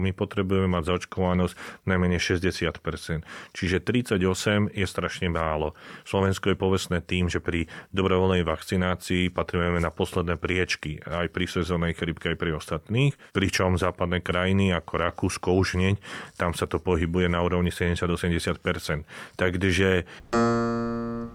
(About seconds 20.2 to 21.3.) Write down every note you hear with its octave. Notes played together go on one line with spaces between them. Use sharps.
A#2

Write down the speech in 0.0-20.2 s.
my potrebujeme mať zaočkovanosť najmenej 60%. Čiže 38 je strašne málo. Slovensko je povestné tým, že pri dobrovoľnej vakcinácii patrujeme na posledné priečky, aj pri sezónnej chrypke, aj pri ostatných, pričom západné krajiny ako Rakúsko už hneď, tam sa to pohybuje na úrovni 70-80%. Takže